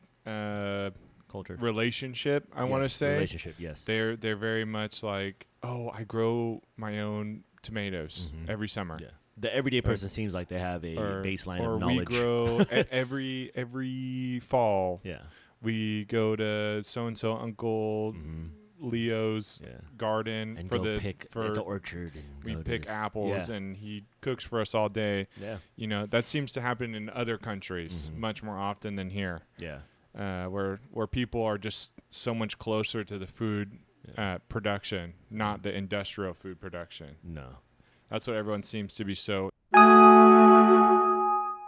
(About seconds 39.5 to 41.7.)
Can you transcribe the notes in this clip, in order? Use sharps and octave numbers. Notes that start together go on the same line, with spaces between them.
A3 F#4 G#5 D#6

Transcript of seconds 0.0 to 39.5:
uh, Culture. relationship. I want to say relationship. Yes. they're they're very much like, oh, I grow my own tomatoes Mhm. every summer. yeah. The everyday person seems like they have a Or, baseline or of knowledge. Or we grow every every fall. yeah. We go to so and so Uncle hmm Leo's Yeah. garden And for go the pick for the orchard. And we to pick apples Yeah. and he cooks for us all day. Yeah. You know, that seems to happen in other countries Mhm. much more often than here, Yeah. uh, where where people are just so much closer to the food Yeah. uh, production, not the industrial food production. no. That's what everyone seems to be so.